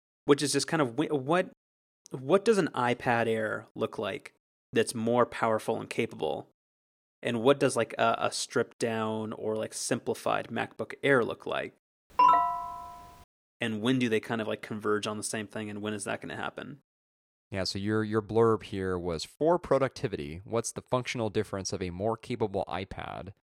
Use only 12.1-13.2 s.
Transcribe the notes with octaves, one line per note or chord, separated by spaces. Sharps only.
F5 B5 C6 E6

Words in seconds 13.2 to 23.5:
and when do they kind of like converge on the same thing, and when is that going to happen? Yeah, so your your blurb here was for productivity, what's the functional difference of a more capable iPad